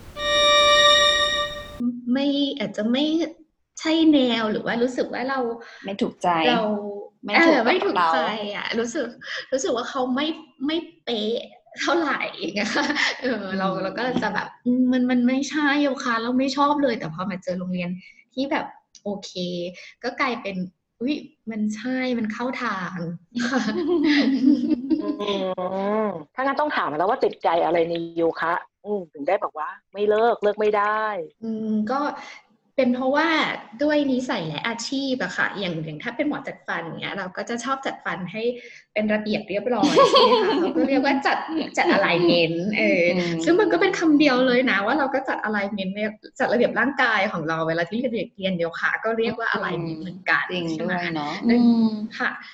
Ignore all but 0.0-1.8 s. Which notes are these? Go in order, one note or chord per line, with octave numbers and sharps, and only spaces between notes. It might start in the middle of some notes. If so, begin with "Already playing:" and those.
D5 A#6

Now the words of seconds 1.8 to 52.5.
ไม่อาจจะไม่ใช่แนวหรือว่ารู้สึกว่าเราไม่ถูกใจเราไม่เอถูกอกับไม่ถูกเราใจอะ รู้สึกรู้สึกว่าเขาไม่ไม่เป๊ะเท่าไหร่อย่างเงี้ยค่ะเออเราเราก็จะแบบอืมมันมันไม่ใช่โยคะเราไม่ชอบเลย แต่พอมาเจอโรงเรียนที่แบบโอเคก็กลายเป็นอุ้ยมันใช่มันเข้าทางค่ะอืมถ้างั้นต้องถามแล้วว่าติดใจอะไรในโยคะอืมถึงได้บอกว่า ไม่เลิกเลิกไม่ได้อืมก็เป็นเพราะว่าด้วยนิสัยและอาชีพอะค่ะ อย่างอย่างถ้าเป็นหมอจัดฟันเนี้ย เราก็จะชอบจัดฟันให้เป็นระเบียบเรียบร้อยใช่ไหมคะเราก็เรียกว่าจัดจัดอะไรเมนเอออมซึ่งมันก็เป็นคำเดียวเลยนะ ว่าเราก็จัดอะไรเมนจัดระเบียบร่างกายของเราเวลาที่เรียนเรียนโยคะก็เรียกว่าอะไรเมนเหมือนกันจริงใช่ด้ไหมวยเนาะอือืมค่ะ